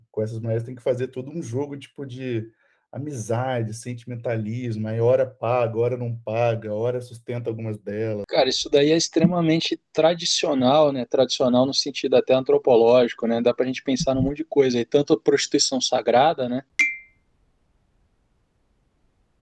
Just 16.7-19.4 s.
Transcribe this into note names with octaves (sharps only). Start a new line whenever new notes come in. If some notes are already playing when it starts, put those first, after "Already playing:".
C7 D7